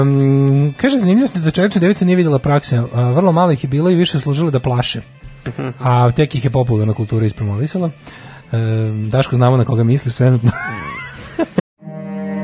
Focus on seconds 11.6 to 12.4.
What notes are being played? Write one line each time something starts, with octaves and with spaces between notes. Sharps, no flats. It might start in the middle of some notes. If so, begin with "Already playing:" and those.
G2 D#3 G3